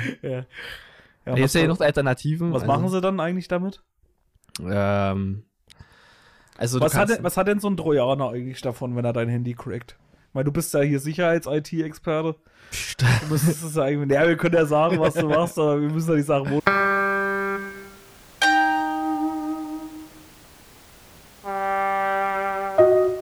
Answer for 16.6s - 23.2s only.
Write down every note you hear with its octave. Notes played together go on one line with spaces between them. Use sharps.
G3
D#4 G5 A#5
G3
F#4 D#5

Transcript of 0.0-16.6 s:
ja. ja. Ja was ja noch Alternativen. was machen sie dann eigentlich damit? Ähm, also Was hat, denn, was hat denn so ein Trojaner eigentlich davon, wenn er dein Handy crackt? Weil du bist ja hier Sicherheits-IT-Experte. Du müsstest es ja eigentlich. Ja, wir können ja sagen, was du machst, aber wir müssen ja nicht sagen, wo